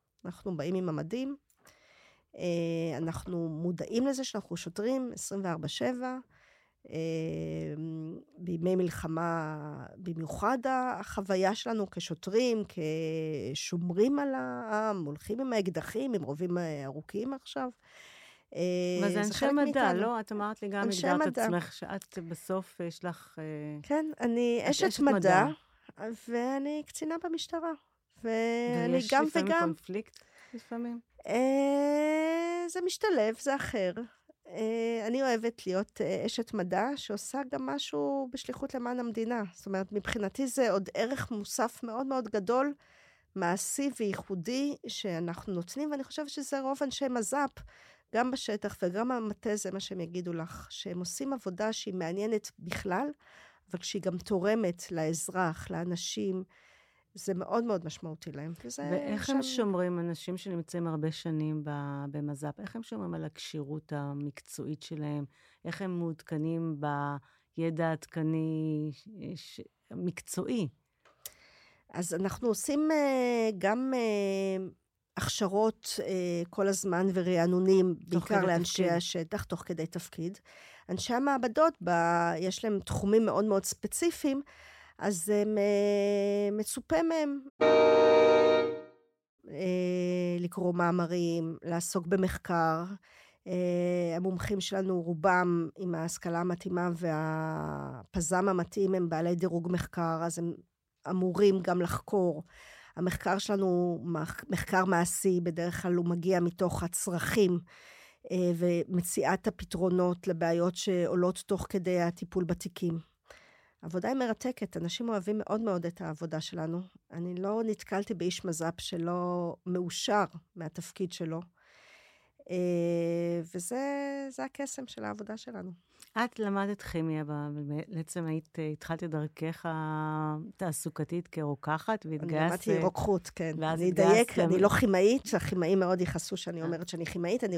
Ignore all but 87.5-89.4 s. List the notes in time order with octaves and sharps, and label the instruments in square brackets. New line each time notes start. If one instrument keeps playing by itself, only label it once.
[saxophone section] G2 B2 D#4 A#4